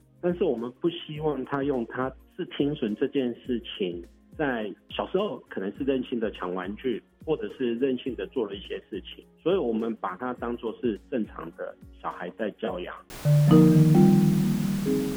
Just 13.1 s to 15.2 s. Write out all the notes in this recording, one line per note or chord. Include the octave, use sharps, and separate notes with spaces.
D3
F3 A#3 D#4 A#4
D#3
G3 C4 F4
D#3
G3 A#3
G3
C4 D#4 G#4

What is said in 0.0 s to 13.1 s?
但是我们不希望他用他。是听损这件事情，在小时候可能是任性的抢玩具，或者是任性的做了一些事情，所以我们把他当做是正常的小孩在教养。